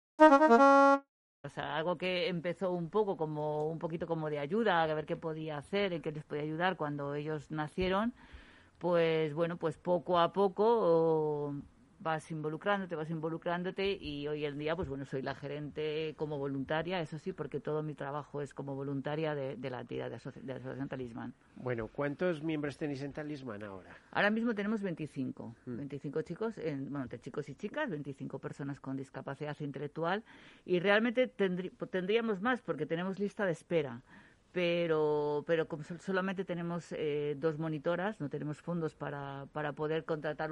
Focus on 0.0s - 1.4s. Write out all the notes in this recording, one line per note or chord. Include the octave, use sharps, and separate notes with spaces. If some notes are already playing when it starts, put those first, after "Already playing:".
D#4
C#4
D#4
A#3
C#4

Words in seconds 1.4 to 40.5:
O sea, algo que empezó un poco como, un poquito como de ayuda, a ver qué podía hacer, en qué les podía ayudar cuando ellos nacieron, pues bueno, pues poco a poco vas involucrándote, vas involucrándote y hoy en día, pues bueno, soy la gerente como voluntaria, eso sí, porque todo mi trabajo es como voluntaria de, la entidad de, de, la Asociación Talismán. Bueno, ¿cuántos miembros tenéis en Talismán ahora? Ahora mismo tenemos 25, 25 mm. chicos, en, bueno, entre chicos y chicas, 25 personas con discapacidad intelectual y realmente tendríamos más porque tenemos lista de espera pero, pero como solamente tenemos eh, dos monitoras, no tenemos fondos para, para poder contratar